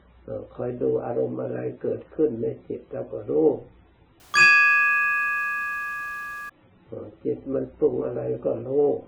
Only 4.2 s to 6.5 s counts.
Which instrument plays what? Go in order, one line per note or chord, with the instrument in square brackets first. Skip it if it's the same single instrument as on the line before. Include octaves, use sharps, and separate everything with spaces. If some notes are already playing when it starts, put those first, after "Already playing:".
[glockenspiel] D6 G#6 D#7 E7